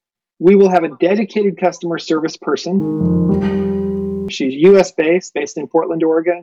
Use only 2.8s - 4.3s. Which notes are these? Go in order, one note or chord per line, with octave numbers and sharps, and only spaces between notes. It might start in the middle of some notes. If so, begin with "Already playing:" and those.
Already playing: D#3 G#3
F2
G3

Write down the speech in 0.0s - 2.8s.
We will have a dedicated customer service person.